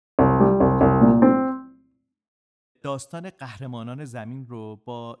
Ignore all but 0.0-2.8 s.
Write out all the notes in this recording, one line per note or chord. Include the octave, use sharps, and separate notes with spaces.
C2
G3
C2
C2
A#2
C4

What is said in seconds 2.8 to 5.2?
داستان قهرمانان زمین رو با